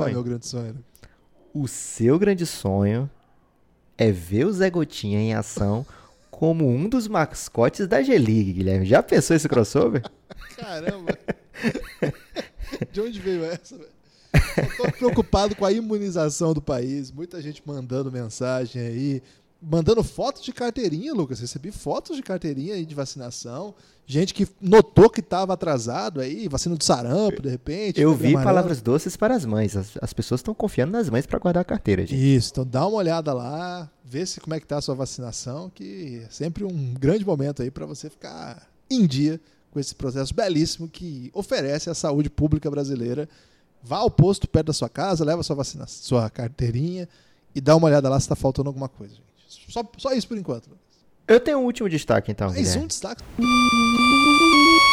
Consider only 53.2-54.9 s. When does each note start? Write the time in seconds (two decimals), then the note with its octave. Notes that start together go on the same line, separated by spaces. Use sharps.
53.38 A#3
53.44 B3 D6
53.72 A#3
53.98 B3 D6
54.12 C#4
54.25 D4
54.40 E4
54.53 D4 C#6
54.66 E4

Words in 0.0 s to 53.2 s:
sonho? Qual é o meu grande sonho? O seu grande sonho é ver o Zé Gotinha em ação como um dos mascotes da G-League, Guilherme. Já pensou esse crossover? Caramba! De onde veio essa, velho? Estou preocupado com a imunização do país. Muita gente mandando mensagem aí, mandando fotos de carteirinha, Lucas. Recebi fotos de carteirinha aí de vacinação. Gente que notou que estava atrasado aí, vacina do sarampo, de repente. Eu vi palavras doces para as mães. As, as pessoas estão confiando nas mães para guardar a carteira, gente. Isso, então dá uma olhada lá, vê se como é que tá a sua vacinação, que é sempre um grande momento aí para você ficar em dia com esse processo belíssimo que oferece a saúde pública brasileira. Vá ao posto perto da sua casa, leva sua vacina, sua carteirinha e dá uma olhada lá se está faltando alguma coisa, gente. Só, só isso por enquanto. Eu tenho um último destaque, então. Mais um destaque?